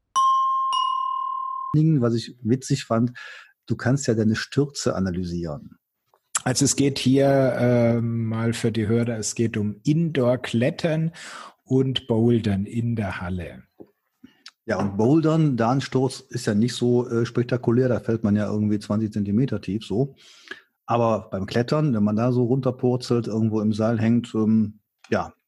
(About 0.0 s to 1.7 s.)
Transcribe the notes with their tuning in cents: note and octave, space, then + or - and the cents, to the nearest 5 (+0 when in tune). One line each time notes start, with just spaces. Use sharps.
C6 +25
C6 -35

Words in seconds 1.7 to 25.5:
Dingen, was ich witzig fand, du kannst ja deine Stürze analysieren. Also es geht hier äh, mal für die Hörer, es geht um Indoor-Klettern und Bouldern in der Halle. Ja, und Bouldern, da ein Sturz ist ja nicht so äh, spektakulär, da fällt man ja irgendwie 20 Zentimeter tief so. Aber beim Klettern, wenn man da so runterpurzelt, irgendwo im Seil hängt, ähm, ja,